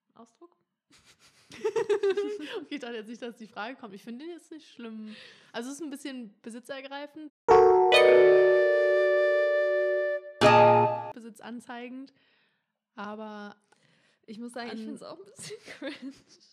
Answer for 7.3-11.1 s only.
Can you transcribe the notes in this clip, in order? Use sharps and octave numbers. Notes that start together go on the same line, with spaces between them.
F#4 A4 A#4
B4 D5 D#5 C#7
A#2 G#4 D#5 A5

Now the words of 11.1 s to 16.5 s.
besitzanzeigend, aber Ich muss sagen, ich finde es auch ein bisschen cringe.